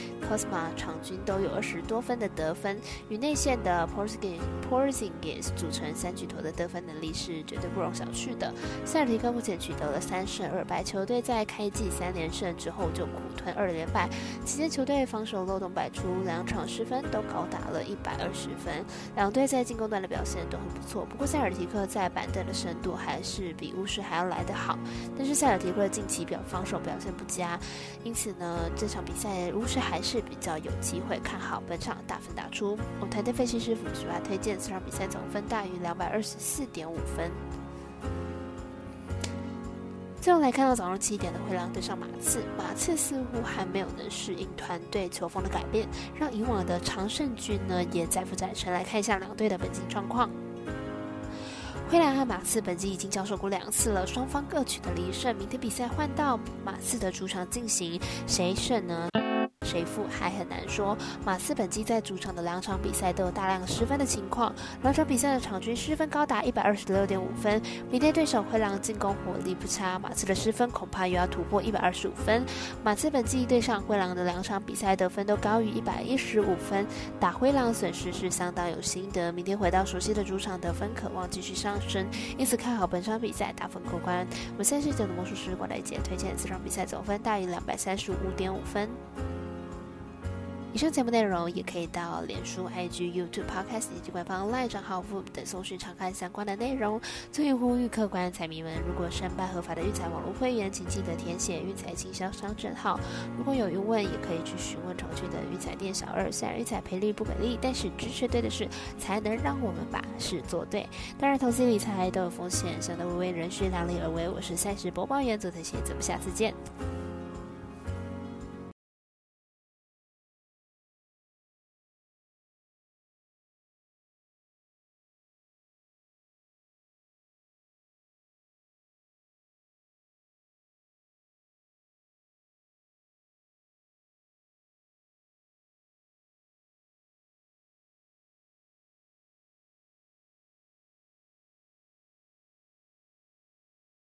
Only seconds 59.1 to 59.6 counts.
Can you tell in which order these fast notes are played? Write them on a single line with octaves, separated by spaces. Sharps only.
A3 C4 F#4